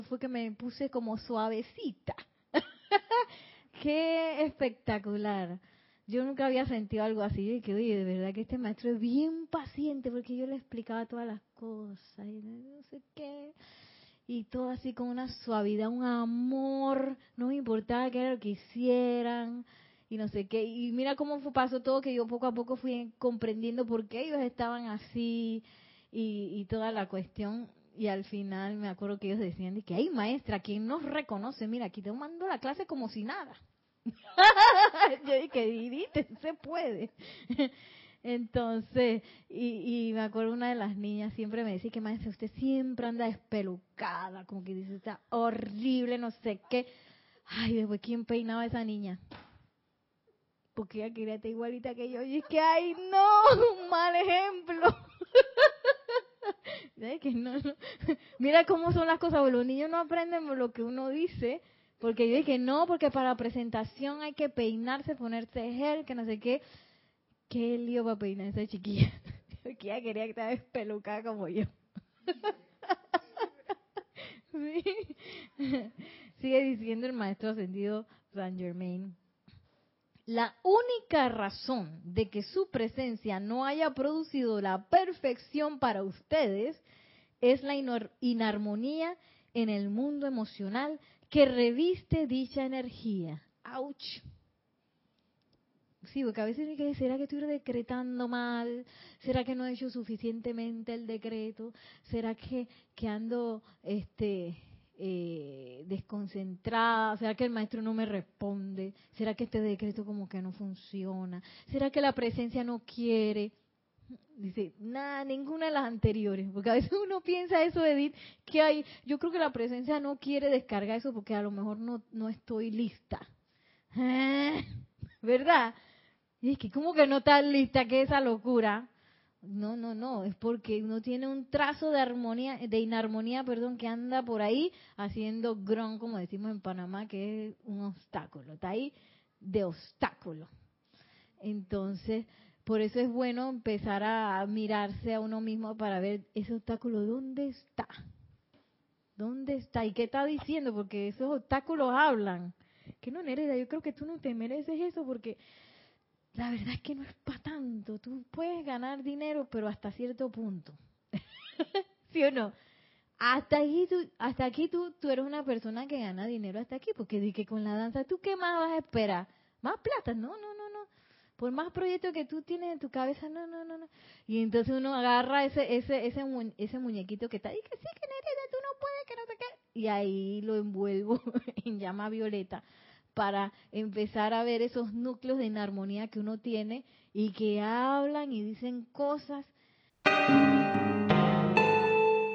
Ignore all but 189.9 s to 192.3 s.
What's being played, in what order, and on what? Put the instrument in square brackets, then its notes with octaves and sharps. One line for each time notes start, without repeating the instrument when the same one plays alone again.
[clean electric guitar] D4 G4 D#5
[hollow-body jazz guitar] G#2 D3 C#4
G#2
[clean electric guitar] D#3 F3 F#3
[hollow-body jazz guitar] A4 B4 [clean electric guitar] A5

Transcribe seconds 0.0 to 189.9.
fue que me puse como suavecita. qué espectacular. Yo nunca había sentido algo así. Y que, oye, de verdad que este maestro es bien paciente porque yo le explicaba todas las cosas y no sé qué. Y todo así con una suavidad, un amor. No me importaba qué era lo que hicieran y no sé qué. Y mira cómo fue, pasó todo, que yo poco a poco fui comprendiendo por qué ellos estaban así y, y toda la cuestión. Y al final me acuerdo que ellos decían que, hay maestra, quien nos reconoce, mira, aquí te mando la clase como si nada. yo dije, Didite, se puede. Entonces, y, y, me acuerdo una de las niñas siempre me decía que maestra, usted siempre anda espelucada, como que dice, está horrible, no sé qué. Ay, después, ¿quién peinaba a esa niña? Porque ella quería estar igualita que yo. Y es que, ay, no, un mal ejemplo. que no, Mira cómo son las cosas, los niños no aprenden lo que uno dice, porque yo dije, no, porque para presentación hay que peinarse, ponerse gel, que no sé qué. Qué lío para peinar esa chiquilla. quería que estaba espelucada como yo. Sigue diciendo el maestro ascendido San Germain. La única razón de que su presencia no haya producido la perfección para ustedes es la inarmonía en el mundo emocional que reviste dicha energía. ¡Auch! Sí, porque a veces me ¿será que estoy decretando mal? ¿Será que no he hecho suficientemente el decreto? ¿Será que, que ando este, eh, desconcentrada? ¿Será que el maestro no me responde? ¿Será que este decreto como que no funciona? ¿Será que la presencia no quiere? Dice, nada, ninguna de las anteriores, porque a veces uno piensa eso, Edith, que hay, yo creo que la presencia no quiere descargar eso porque a lo mejor no, no estoy lista. ¿Verdad? Y es que, ¿cómo que no estás lista? ¿Qué esa locura? No, no, no, es porque uno tiene un trazo de armonía, de inarmonía, perdón, que anda por ahí haciendo gron, como decimos en Panamá, que es un obstáculo, está ahí de obstáculo. Entonces, por eso es bueno empezar a mirarse a uno mismo para ver ese obstáculo, ¿dónde está? ¿Dónde está? ¿Y qué está diciendo? Porque esos obstáculos hablan. Que no, Nereda, yo creo que tú no te mereces eso porque la verdad es que no es para tanto. Tú puedes ganar dinero, pero hasta cierto punto. ¿Sí o no? Hasta aquí, tú, hasta aquí tú, tú eres una persona que gana dinero hasta aquí, porque di que con la danza, ¿tú qué más vas a esperar? ¿Más plata? No, no, no, no. Por más proyectos que tú tienes en tu cabeza, no, no, no, no. Y entonces uno agarra ese ese ese, ese muñequito que está ahí, que sí, que Nerida, tú no puedes, que no sé qué. Y ahí lo envuelvo en llama violeta para empezar a ver esos núcleos de inarmonía que uno tiene y que hablan y dicen cosas.